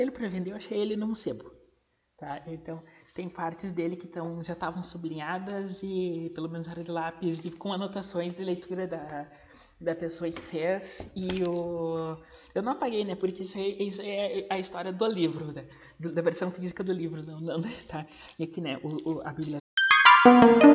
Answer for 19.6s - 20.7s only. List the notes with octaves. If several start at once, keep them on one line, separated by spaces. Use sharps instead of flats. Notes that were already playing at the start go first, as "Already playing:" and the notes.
G6
C#6 D#6 G6 G#6 C7
B5 C6 D6 F6 A6
B3
A#3
D4 D#5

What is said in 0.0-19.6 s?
ele para vender, eu achei ele num sebo, tá? Então, tem partes dele que tão, já estavam sublinhadas e pelo menos era de lápis e com anotações de leitura da, da pessoa que fez e o eu não apaguei né porque isso é, isso é a história do livro né? da versão física do livro não, não tá e aqui né o, o a Bíblia